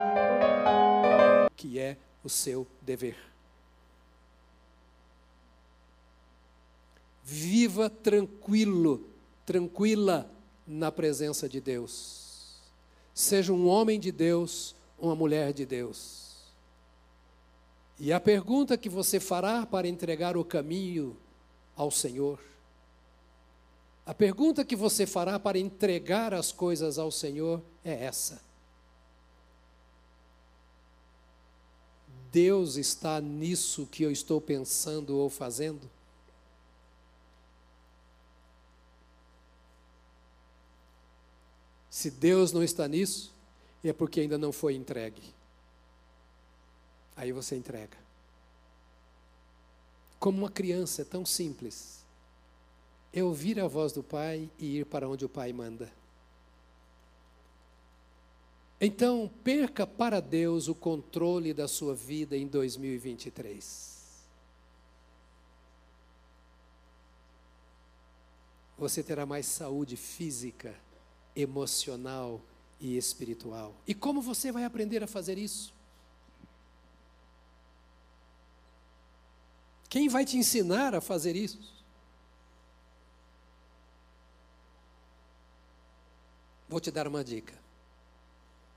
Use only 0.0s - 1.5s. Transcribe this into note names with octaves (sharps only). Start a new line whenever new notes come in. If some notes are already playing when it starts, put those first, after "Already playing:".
Already playing: G3 G#3 F5 G5
C5 D5
B3
C#5 D#5
G#3 F#5 G#5
B3 D5
D#5
C5 D5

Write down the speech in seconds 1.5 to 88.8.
que é o seu dever. Viva tranquilo tranquila na presença de Deus. Seja um homem de Deus, uma mulher de Deus. E a pergunta que você fará para entregar o caminho ao Senhor, a pergunta que você fará para entregar as coisas ao Senhor é essa: Deus está nisso que eu estou pensando ou fazendo? Se Deus não está nisso, é porque ainda não foi entregue. Aí você entrega. Como uma criança, é tão simples. É ouvir a voz do Pai e ir para onde o Pai manda. Então, perca para Deus o controle da sua vida em 2023. Você terá mais saúde física emocional e espiritual. E como você vai aprender a fazer isso? Quem vai te ensinar a fazer isso? Vou te dar uma dica.